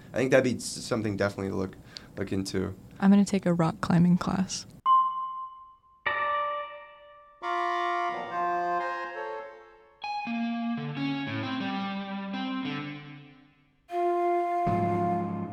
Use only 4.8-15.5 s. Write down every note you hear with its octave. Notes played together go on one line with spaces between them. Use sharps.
C6
D5 A5 A#5
F4 F5 A#5 B5 C#6 D6
A#2 D#3 F3 F#3 B3
F3 F4 C5
C5 G#5 A#5 C6
A4 C#5
G#5
A#3
D3
C#4
A2
C4
G3
C4
D3
F4 F5
G#2 F3 F#3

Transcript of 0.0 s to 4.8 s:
I think that'd be something definitely to look look into. I'm going to take a rock climbing class.